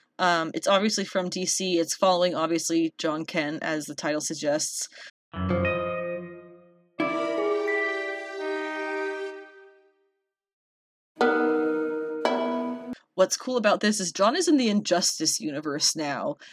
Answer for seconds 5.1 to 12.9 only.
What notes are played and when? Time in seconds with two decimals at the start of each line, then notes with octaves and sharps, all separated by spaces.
5.34 F#2 E3
5.50 F3
5.65 D#5
7.00 E4 A#4 D5 B5
7.38 G4 G#4 D5 G5
7.68 B6
8.40 D#4
11.21 B3 D#4 A#4 F6 F#6
12.25 B3 E4